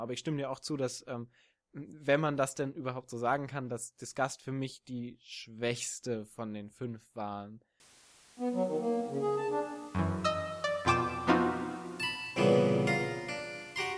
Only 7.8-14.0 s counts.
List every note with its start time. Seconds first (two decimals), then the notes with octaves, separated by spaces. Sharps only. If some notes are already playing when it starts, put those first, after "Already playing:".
8.40 B3
8.54 F#3
8.68 D#3
8.80 A#3
9.09 C#3
9.21 G#4
9.37 A5
9.50 D4
9.95 F#2 E3
10.24 D#5 E6
10.64 D5
10.85 F2 B2 F4 G5 D6 E7
11.27 F3 B3 C4 D#4 F4 F#4
12.00 A5 B5
12.36 C2 G2 A#2 C#3 E3 B3
12.87 F4 F5 A#5
13.29 D4
13.76 F#4 G4 A#5 C6